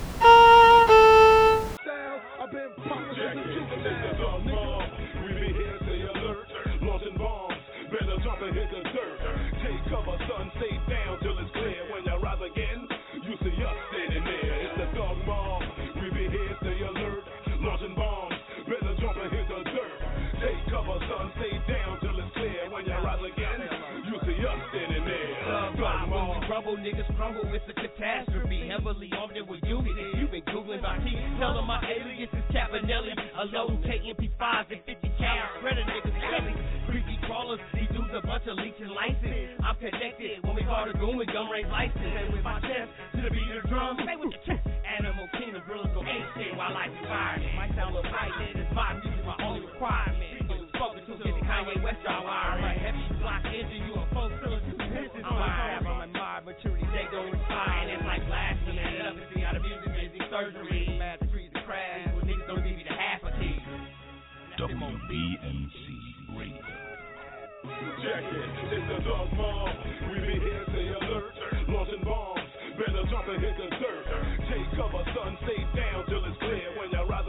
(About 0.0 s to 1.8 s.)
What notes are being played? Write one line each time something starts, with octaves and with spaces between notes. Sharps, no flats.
A#4
A4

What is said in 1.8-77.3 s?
style. I've been popping since a the juvenile. We be here, stay alert. Launching bombs. Better jump and hit the dirt. Take cover, son. Stay down till it's clear. When you rise again, you see us standing there. It's the thug mob. We be here, stay alert. Launching bombs. Better jump and hit the dirt. Take cover, son. Stay down till it's clear. When you rise again, when we rumble, niggas crumble, it's a catastrophe. Heavily armed and with unity. You've been googling my teeth. Tell them my alias is Cabanelli. A load KMP5s and 50 cal. Spreader niggas belly. Creepy crawlers, these dudes a bunch of leeching license. I'm connected when we call the goon with gum range license. And with my chest to the beat of the drum. Stay with your chest. Animal kingdom, gorillas go ape shit while I be firing. Might sound a little frightened, it's my music, my only requirement. People spoken to the Kanye West jaw wiring. Heavy block engine, you a WBMC Radio. Check it, it's the thug mob. We be here, stay alert. Launching bombs, better jump and hit the dirt. Take cover, son, stay down till it's clear. When you rise